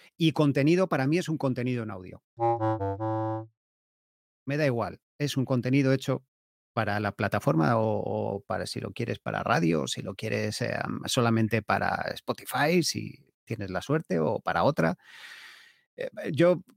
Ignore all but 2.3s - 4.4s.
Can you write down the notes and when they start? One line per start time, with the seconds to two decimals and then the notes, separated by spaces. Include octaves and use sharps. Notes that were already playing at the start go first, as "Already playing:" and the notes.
2.39 A#2
2.59 A2
2.79 G2
2.98 A2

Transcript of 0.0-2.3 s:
y contenido para mí es un contenido en audio.